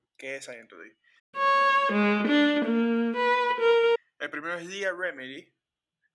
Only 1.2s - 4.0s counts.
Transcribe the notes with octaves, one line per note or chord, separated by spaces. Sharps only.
C#5
G#3
D4
A#3
B4
A#4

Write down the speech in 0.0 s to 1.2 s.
¿qué es Scientology?